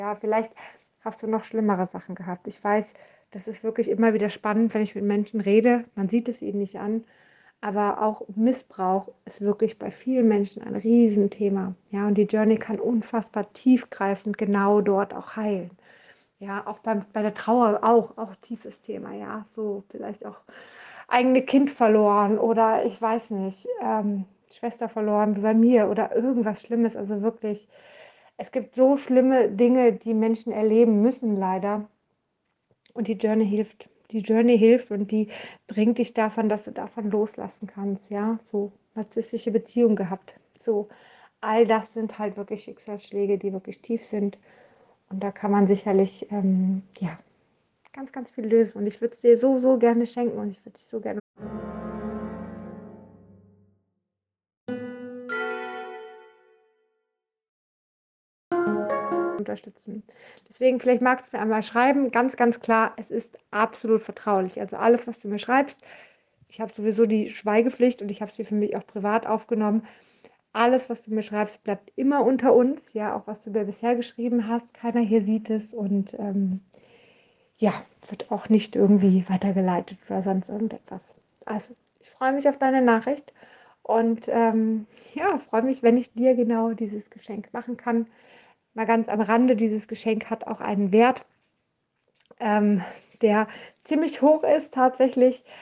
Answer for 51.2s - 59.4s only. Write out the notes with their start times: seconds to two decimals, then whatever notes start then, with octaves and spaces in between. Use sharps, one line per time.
51.40 C#2 G2 F3 G#3 A3
54.68 B3
55.29 F#4 A4 B4 F6 B6
58.52 F4
58.67 G#3
58.90 C#5
59.12 F4